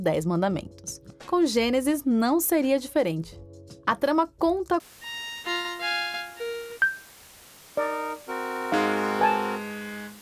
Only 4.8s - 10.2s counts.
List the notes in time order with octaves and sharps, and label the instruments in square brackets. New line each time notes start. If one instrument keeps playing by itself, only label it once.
[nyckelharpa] A#5
F4 A#5
F5 G#5
A#4
[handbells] G6
[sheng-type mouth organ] D#4 A#4 [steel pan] D5
[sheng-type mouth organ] C4 F#4 A#4
[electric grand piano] G#2 G#3 [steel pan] D#4 F5
[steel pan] B4 G#5 A5